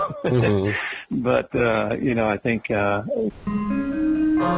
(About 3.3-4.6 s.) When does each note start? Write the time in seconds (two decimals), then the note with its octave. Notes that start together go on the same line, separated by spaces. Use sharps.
3.47 G#3
3.70 C#4
3.92 D#4
4.15 D#4
4.37 C#3 F3 F4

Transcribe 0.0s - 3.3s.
mm-hmm. but uh, you know, I think uh,